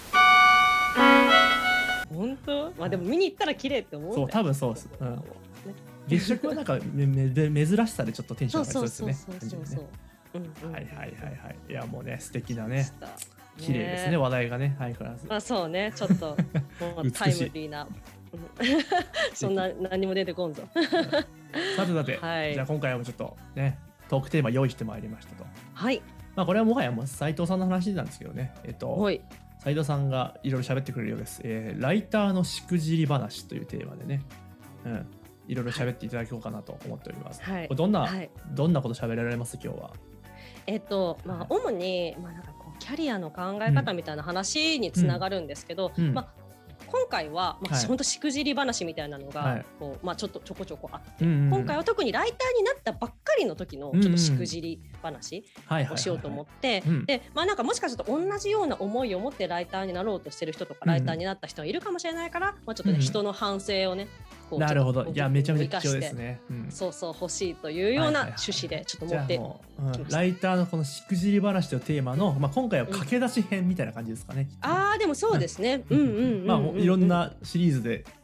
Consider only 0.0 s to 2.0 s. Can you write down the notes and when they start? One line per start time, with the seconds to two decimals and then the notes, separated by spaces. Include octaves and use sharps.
0.13 F#5 D6
0.95 B3 C#4
1.28 E5 F#5
1.62 F#5